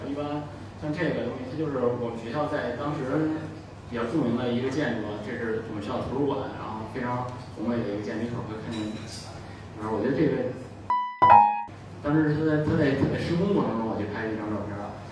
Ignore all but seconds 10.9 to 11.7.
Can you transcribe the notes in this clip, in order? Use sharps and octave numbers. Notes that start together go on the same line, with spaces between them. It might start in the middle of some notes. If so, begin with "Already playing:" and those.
Already playing: B5
B5
G#5 A#5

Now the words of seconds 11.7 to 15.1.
当时他在他在他在施工过程中，我去拍了一张照片儿，